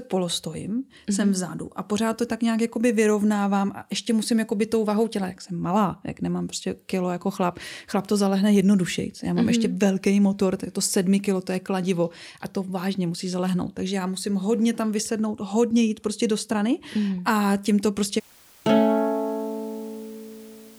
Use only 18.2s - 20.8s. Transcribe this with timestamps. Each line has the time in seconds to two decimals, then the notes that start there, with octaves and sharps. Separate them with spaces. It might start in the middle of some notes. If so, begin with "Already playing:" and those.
18.66 A3 C#4